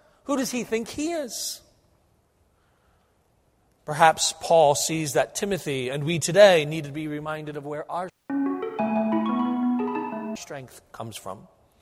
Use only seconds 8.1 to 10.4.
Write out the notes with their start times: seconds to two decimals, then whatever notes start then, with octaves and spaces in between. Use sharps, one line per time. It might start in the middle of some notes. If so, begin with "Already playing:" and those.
8.30 C#4
8.46 F#4
8.62 A4
8.79 A3 G#5
8.96 A3 G#5
9.12 E4 B5
9.26 B3 C#6
9.39 B5
9.45 B3
9.63 B3
9.79 G#4 A5
9.88 B5
9.95 D#4 A5
10.12 A3